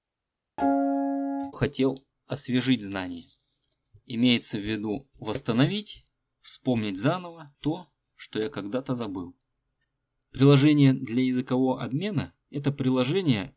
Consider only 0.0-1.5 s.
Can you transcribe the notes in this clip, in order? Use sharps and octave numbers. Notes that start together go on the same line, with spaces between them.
C#4 F5 G#5